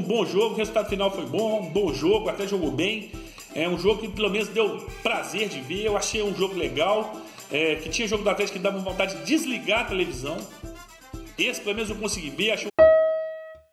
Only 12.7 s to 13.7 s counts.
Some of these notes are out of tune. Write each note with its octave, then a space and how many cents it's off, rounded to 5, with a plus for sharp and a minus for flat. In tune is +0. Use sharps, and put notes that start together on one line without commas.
D#5 +40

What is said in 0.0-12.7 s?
um bom jogo, o resultado final foi bom, um bom jogo, até jogou bem. É um jogo que pelo menos deu prazer de ver, eu achei um jogo legal, é, que tinha jogo do Atlético que dava vontade de desligar a televisão. Esse pelo menos eu consegui ver, achei